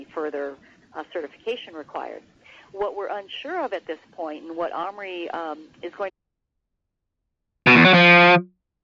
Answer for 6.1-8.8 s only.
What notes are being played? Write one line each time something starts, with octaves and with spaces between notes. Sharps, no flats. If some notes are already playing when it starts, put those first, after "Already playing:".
B2
E2
F#3
F3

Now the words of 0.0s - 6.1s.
further uh, certification required. What we're unsure of at this point, and what OMRI um, is going